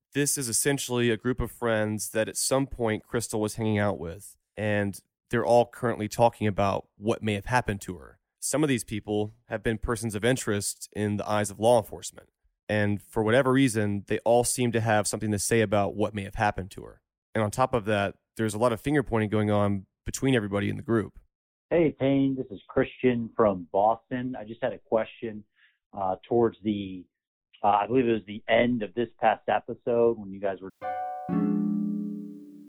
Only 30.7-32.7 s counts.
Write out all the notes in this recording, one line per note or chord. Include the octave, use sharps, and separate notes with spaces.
C5 D5 F#5
F3 G#3 C#4 D4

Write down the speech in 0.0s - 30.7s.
This is essentially a group of friends that at some point Kristal was hanging out with, and they're all currently talking about what may have happened to her. Some of these people have been persons of interest in the eyes of law enforcement. And for whatever reason, they all seem to have something to say about what may have happened to her. And on top of that, there's a lot of finger pointing going on between everybody in the group. Hey, Payne, this is Christian from Boston. I just had a question uh, towards the, uh, I believe it was the end of this past episode when you guys were